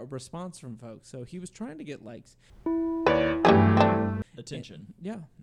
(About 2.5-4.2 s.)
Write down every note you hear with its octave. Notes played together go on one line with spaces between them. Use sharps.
E4
D#2 B4 C#5 D5
G2 E3 F#3 G3 A3 C#4 G4 G#4
C4 D4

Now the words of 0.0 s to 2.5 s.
a response from folks. So he was trying to get likes.